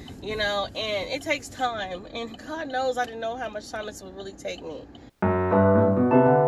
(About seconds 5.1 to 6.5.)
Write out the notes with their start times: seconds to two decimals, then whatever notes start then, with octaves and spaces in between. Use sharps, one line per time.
5.22 F#2
5.51 G2 D4 G4 B4 E5 A5
5.75 A2
5.81 G2
5.96 B2
6.11 C3 G4 B4 E5 A5
6.26 D3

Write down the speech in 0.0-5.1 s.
you know, and it takes time. And God knows I didn't know how much time this would really take me.